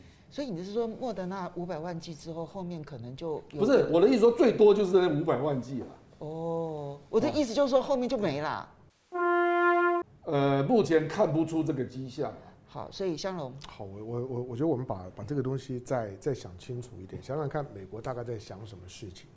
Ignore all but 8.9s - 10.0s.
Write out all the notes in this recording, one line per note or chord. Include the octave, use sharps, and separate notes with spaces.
F4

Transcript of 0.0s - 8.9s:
所以你是说莫德纳五百万剂之后，后面可能就不是我的意思，说最多就是那五百万剂了。哦，我的意思就是说后面就没了。